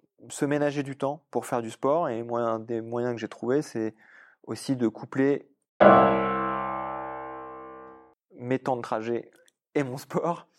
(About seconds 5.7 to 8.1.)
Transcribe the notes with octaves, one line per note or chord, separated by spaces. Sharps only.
C2 E4 C#5 D5 F5 F#5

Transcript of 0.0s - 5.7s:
se ménager du temps pour faire du sport. Et moi, un des moyens que j'ai trouvé, c'est aussi de coupler